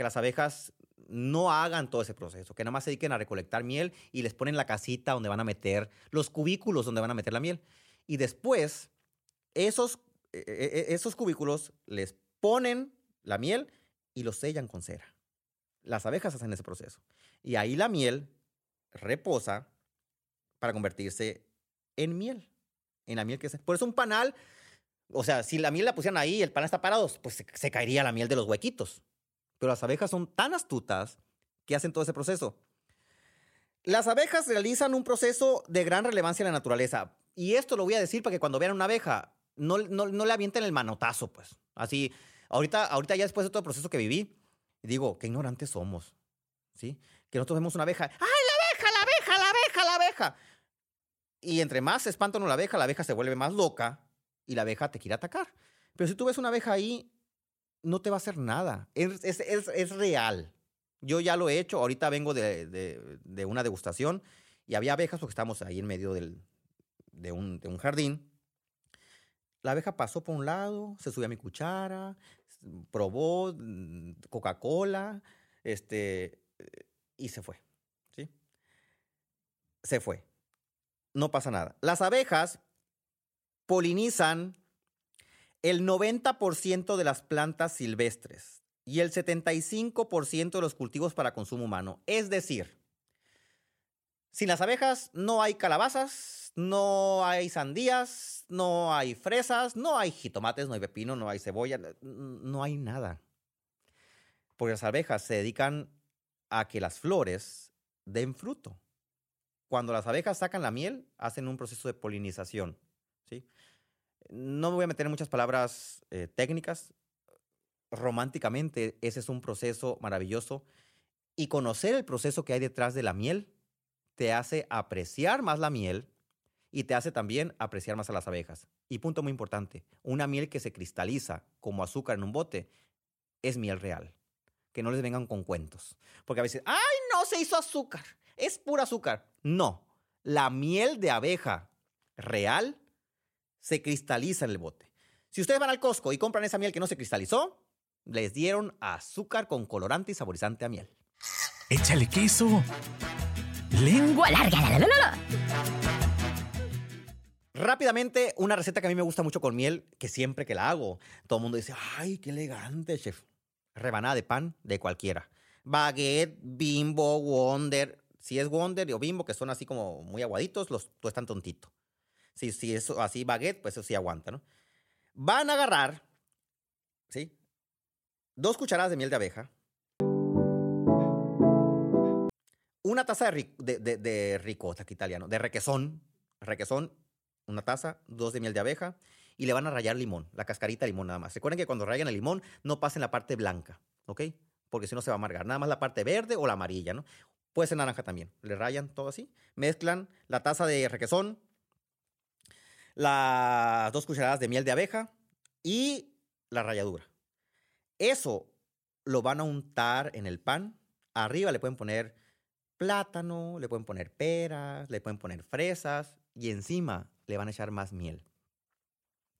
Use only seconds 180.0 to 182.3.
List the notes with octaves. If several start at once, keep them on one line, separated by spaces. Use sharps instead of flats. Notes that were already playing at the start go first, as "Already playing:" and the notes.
Already playing: D3 G3 B3 D4
D3 G3 B3 D4
C#3 E3 A3 C#4 E4
C#3 E3 A3 C#4 E4
G3 B3 E4